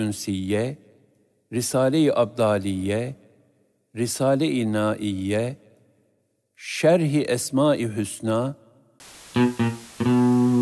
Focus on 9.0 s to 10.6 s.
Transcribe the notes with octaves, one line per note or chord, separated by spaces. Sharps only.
B2
A#2
A#2
B2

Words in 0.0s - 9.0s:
Ünsiye, Risale-i Abdaliye, Risale-i Naiye, Şerhi Esma-i Hüsna,